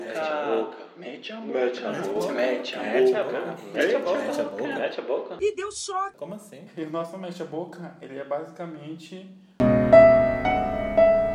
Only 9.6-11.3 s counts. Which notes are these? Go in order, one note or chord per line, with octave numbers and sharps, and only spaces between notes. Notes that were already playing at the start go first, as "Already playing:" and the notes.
Already playing: C#2 B2 D#5
E5
F#5
E5